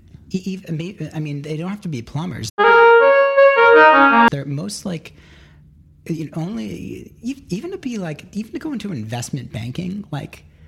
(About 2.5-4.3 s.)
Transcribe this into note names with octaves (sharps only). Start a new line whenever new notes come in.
G#4
A#4
C#5
C#5
A#4
D#4
C#4
A#3